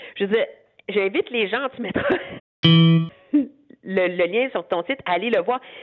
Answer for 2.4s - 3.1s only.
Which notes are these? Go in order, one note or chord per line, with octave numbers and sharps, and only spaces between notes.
E3